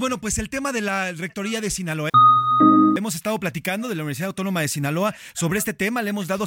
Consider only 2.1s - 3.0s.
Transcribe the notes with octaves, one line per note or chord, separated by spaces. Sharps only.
B2 D#6
G#3 C4 D#4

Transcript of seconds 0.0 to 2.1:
Bueno, pues el tema de la Rectoría de Sinaloa.